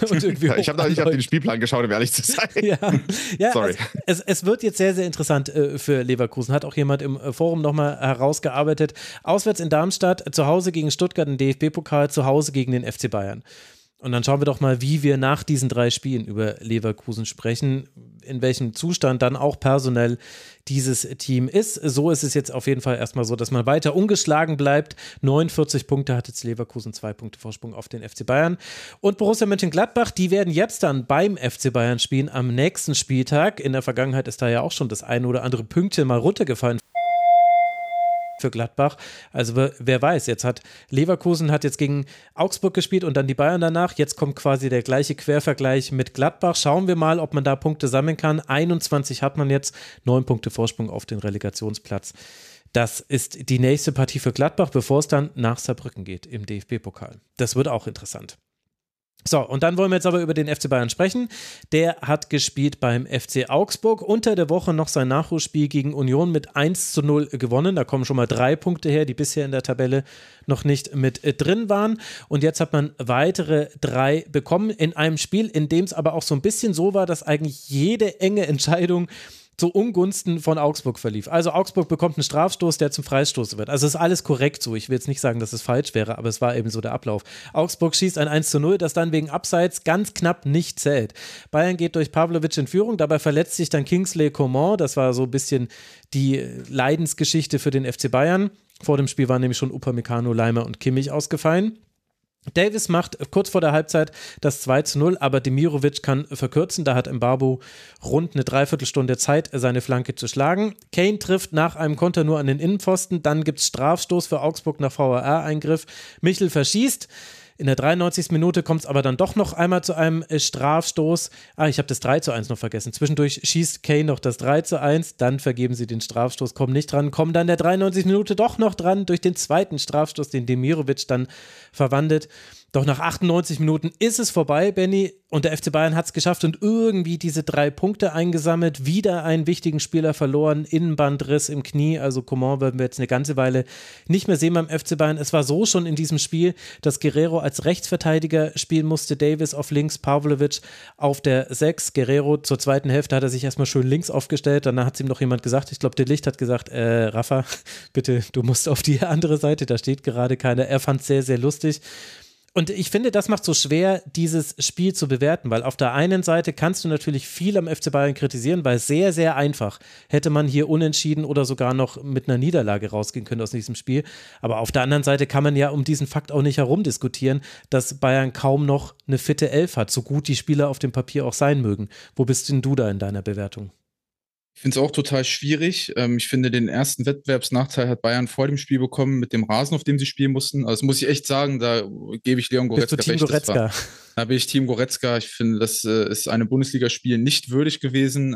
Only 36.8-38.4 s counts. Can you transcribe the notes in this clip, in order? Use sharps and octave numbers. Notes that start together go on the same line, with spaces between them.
F5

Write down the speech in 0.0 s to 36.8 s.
ja, ich habe noch nicht auf den Spielplan geschaut, um ehrlich zu sein. ja, ja Sorry. Es, es, es, wird jetzt sehr, sehr interessant äh, für Leverkusen. Hat auch jemand im äh, Forum nochmal herausgearbeitet. Auswärts in Darmstadt, zu Hause gegen Stuttgart im DFB-Pokal, zu Hause gegen den FC Bayern. Und dann schauen wir doch mal, wie wir nach diesen drei Spielen über Leverkusen sprechen, in welchem Zustand dann auch personell dieses Team ist. So ist es jetzt auf jeden Fall erstmal so, dass man weiter ungeschlagen bleibt. 49 Punkte hat jetzt Leverkusen, zwei Punkte Vorsprung auf den FC Bayern. Und Borussia Mönchengladbach, die werden jetzt dann beim FC Bayern spielen am nächsten Spieltag. In der Vergangenheit ist da ja auch schon das eine oder andere Pünktchen mal runtergefallen